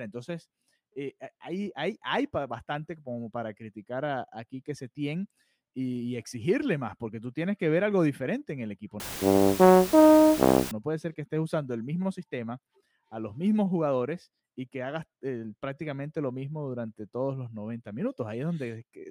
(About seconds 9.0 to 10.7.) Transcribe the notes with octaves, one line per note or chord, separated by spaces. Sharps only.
G2
F#3
D#4
C2